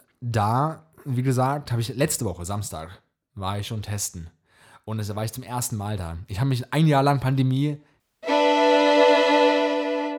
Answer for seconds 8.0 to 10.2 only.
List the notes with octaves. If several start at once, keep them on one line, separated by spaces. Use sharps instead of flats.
D4 B4 E5